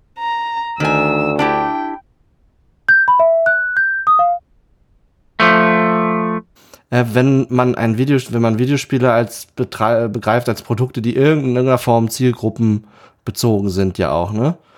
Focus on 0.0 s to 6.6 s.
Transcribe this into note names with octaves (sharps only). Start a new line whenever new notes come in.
A#5
D2 D#3 G#5 E6
D4 E4 G4 G5
G6
B5
E5
F#6
G6
D#6
F5
F3 A3